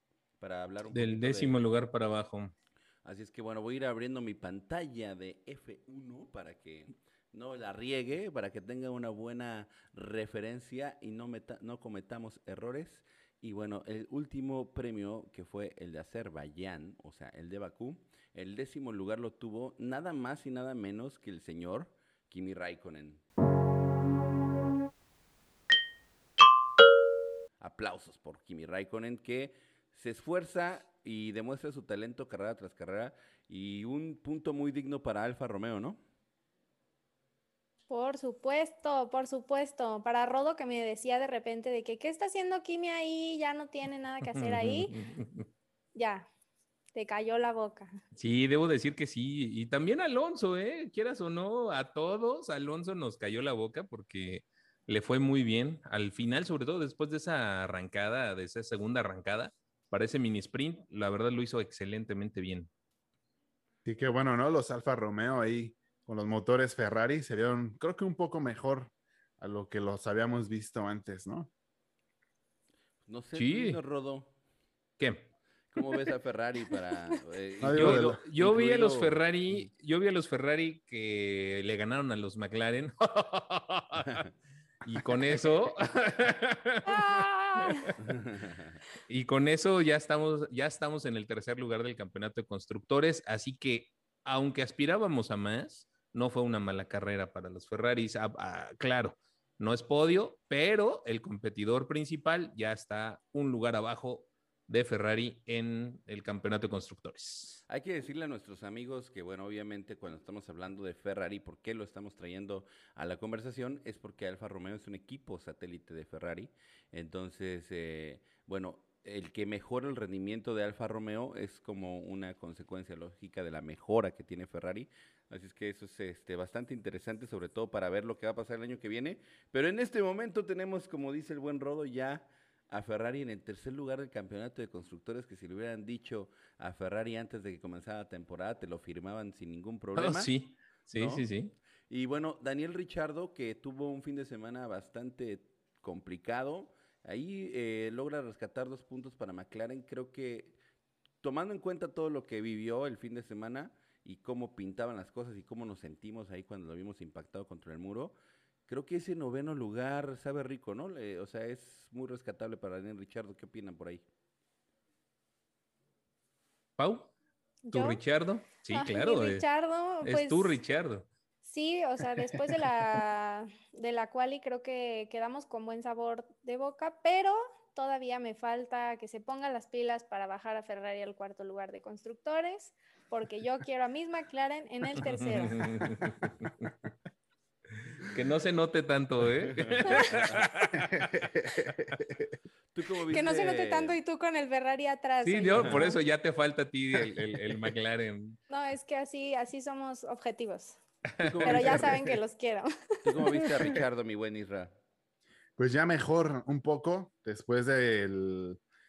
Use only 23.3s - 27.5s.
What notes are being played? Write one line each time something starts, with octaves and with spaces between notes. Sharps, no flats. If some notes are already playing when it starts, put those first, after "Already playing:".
F#2 C#3 C#4
A#6 G7
C6 D6 E7 G7
A#4 C#5 F6